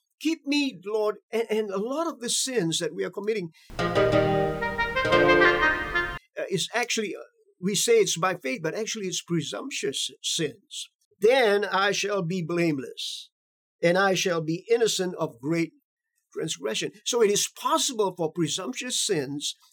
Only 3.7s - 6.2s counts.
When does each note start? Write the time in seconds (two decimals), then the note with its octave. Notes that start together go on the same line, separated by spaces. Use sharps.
3.79 F3 G#3
3.95 D#3 G3
4.12 D#3 G3
4.62 A#4
4.79 A#4
4.96 C5
5.05 D#3
5.12 D3 F3 C5
5.28 C5
5.41 G4
5.45 F4
5.62 D#4
5.95 F4